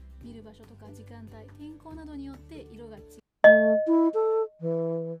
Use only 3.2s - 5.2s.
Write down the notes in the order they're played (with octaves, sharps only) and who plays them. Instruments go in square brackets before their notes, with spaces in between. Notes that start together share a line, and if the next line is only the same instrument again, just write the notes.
[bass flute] A3 [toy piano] D#5
[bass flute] E4
A4
E3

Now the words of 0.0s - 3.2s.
見る場所とか時間帯天候などによって色が違っ